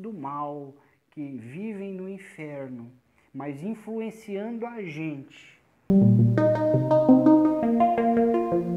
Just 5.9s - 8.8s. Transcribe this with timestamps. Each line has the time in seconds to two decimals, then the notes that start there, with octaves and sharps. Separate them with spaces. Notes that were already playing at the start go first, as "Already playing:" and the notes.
Already playing: G3
6.02 A#2
6.19 A#2
6.38 D#4
6.55 D#4
6.74 C3
6.91 D#4
7.09 C4
7.26 D#4
7.45 D#4
7.63 A#3
7.80 F4
7.98 A#3
8.17 A#3
8.34 F4
8.52 F3